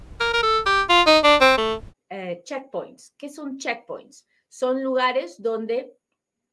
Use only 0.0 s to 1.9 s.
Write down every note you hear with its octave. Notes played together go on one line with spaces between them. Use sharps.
A#4
A#4
A4
G4
F4
D#4
D4
C4
A3